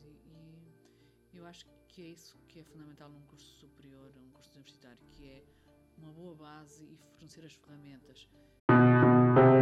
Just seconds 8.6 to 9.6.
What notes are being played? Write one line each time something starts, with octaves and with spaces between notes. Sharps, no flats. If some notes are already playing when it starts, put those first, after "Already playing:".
B2
B2
C3